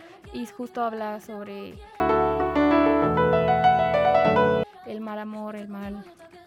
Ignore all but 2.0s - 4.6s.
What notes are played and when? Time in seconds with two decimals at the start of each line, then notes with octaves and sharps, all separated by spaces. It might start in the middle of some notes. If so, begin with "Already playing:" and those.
Already playing: D2 D3 A3 E4 F#4
2.09 A4
2.40 F#4
2.55 D4
2.71 E4
2.86 A4
3.01 E2 B2 A3 A4
3.17 B4
3.33 E5
3.48 F#5
3.64 F#5
3.79 E5
3.94 D5
4.05 F#5
4.14 E5
4.25 F#2 D3 A3 E5
4.36 B4